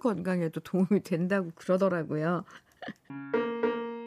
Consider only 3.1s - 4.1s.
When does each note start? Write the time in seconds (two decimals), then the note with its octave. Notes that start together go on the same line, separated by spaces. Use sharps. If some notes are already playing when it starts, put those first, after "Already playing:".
Already playing: C#3
3.34 A#3
3.63 A#3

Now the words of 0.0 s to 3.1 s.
건강에도 도움이 된다고 그러더라고요.